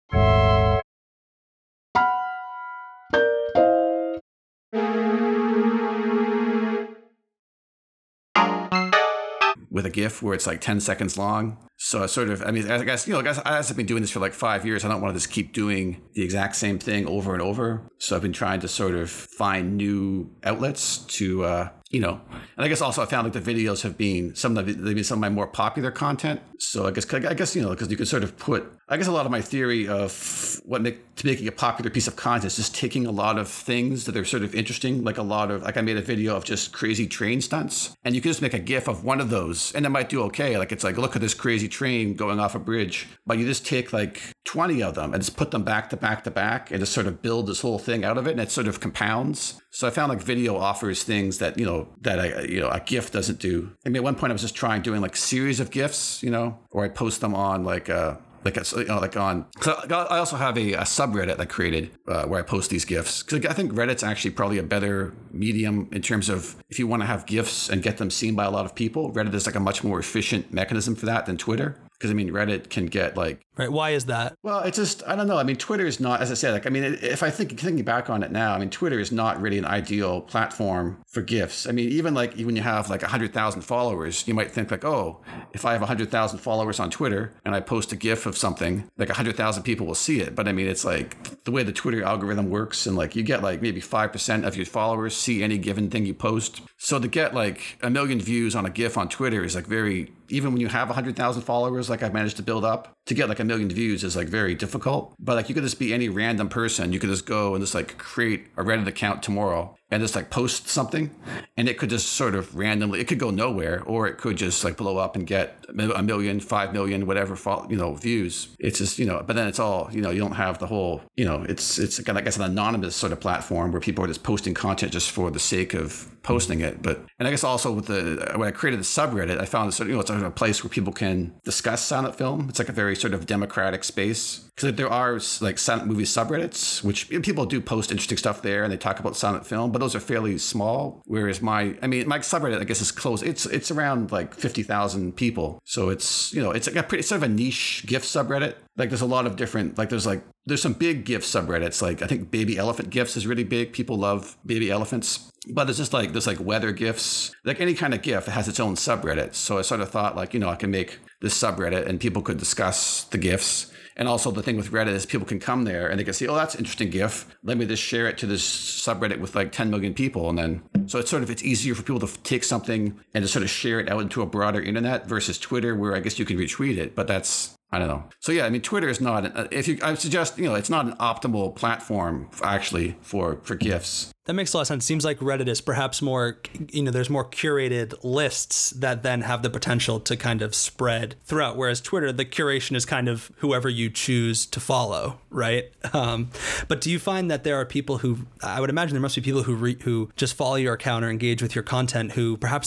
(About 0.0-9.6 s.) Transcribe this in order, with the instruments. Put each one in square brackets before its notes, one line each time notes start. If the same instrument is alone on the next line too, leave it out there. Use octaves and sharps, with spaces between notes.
[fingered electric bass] D#1 G#1 G#2 [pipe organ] A4 C#5 F#5 [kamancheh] E5 C6
[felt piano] F#5 B5 F6
A#4 D5 G6
E4 C5 D#5 F5
[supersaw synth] A3 A#3 G#4
[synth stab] F#3 G#3 D4 F4 G#4 A#4
F#3 E6 C7
G#4 A4 D5 D#5 F#5
G4 E5 G#5 A5 D#6 G6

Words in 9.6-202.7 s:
with a GIF where it's like 10 seconds long. So I sort of, I mean, I guess, you know, I guess I've been doing this for like five years. I don't want to just keep doing the exact same thing over and over. So I've been trying to sort of find new outlets to, uh, you know, and I guess also I found like the videos have been some of the, they've been some of my more popular content. So I guess, I guess, you know, because you can sort of put, I guess a lot of my theory of what make, to making a popular piece of content is just taking a lot of things that are sort of interesting, like a lot of, like I made a video of just crazy train stunts and you can just make a GIF of one of those and it might do okay. Like it's like, look at this crazy train going off a bridge, but you just take like 20 of them and just put them back to back to back and just sort of build this whole thing out of it and it sort of compounds. So I found like video offers things that, you know, that I, you know, a GIF doesn't do. I mean, at one point I was just trying doing like series of GIFs, you know, or I post them on like, uh, like a, you know, like on. I also have a, a subreddit that I created uh, where I post these gifts because I think Reddit's actually probably a better medium in terms of if you want to have gifts and get them seen by a lot of people. Reddit is like a much more efficient mechanism for that than Twitter because I mean Reddit can get like right. Why is that? Well, it's just I don't know. I mean, Twitter is not, as I said, like I mean, if I think thinking back on it now, I mean, Twitter is not really an ideal platform for gifs. I mean, even like when you have like hundred thousand followers, you might think like, oh, if I have hundred thousand followers on Twitter and I post a GIF of something, like hundred thousand people will see it. But I mean, it's like the way the Twitter algorithm works, and like you get like maybe five percent of your followers see any given thing you post. So to get like a million views on a GIF on Twitter is like very even when you have 100,000 followers, like I've managed to build up, to get like a million views is like very difficult. But like you could just be any random person. You could just go and just like create a Reddit account tomorrow and just like post something and it could just sort of randomly it could go nowhere or it could just like blow up and get a million five million whatever you know views. It's just you know but then it's all you know you don't have the whole you know it's it's kind of I guess an anonymous sort of platform where people are just posting content just for the sake of posting it but and I guess also with the when I created the subreddit I found sort of you know it's a place where people can discuss silent film. It's like a very sort of democratic space because there are like silent movie subreddits, which people do post interesting stuff there and they talk about silent film, but those are fairly small. Whereas my, I mean, my subreddit, I guess is close. It's it's around like fifty thousand people, so it's you know it's like a pretty sort of a niche GIF subreddit. Like there's a lot of different like there's like there's some big GIF subreddits. Like I think baby elephant GIFs is really big. People love baby elephants. But there's just like there's like weather GIFs, like any kind of GIF has its own subreddit. So I sort of thought like you know I can make this subreddit and people could discuss the GIFs and also the thing with Reddit is people can come there and they can see, oh, that's interesting GIF. Let me just share it to this subreddit with like 10 million people. And then, so it's sort of, it's easier for people to take something and to sort of share it out into a broader internet versus Twitter, where I guess you can retweet it, but that's, I don't know. So yeah, I mean, Twitter is not. Uh, if you, I suggest, you know, it's not an optimal platform actually for for gifs. That makes a lot of sense. Seems like Reddit is perhaps more, you know, there's more curated lists that then have the potential to kind of spread throughout. Whereas Twitter, the curation is kind of whoever you choose to follow, right? Um, but do you find that there are people who, I would imagine there must be people who re, who just follow your account or engage with your content who perhaps